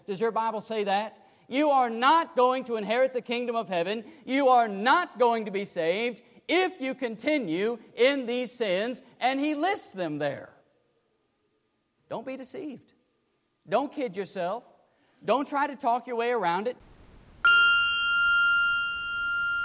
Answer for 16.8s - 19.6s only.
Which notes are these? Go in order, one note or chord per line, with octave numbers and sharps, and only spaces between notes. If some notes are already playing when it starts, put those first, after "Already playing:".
F6 F7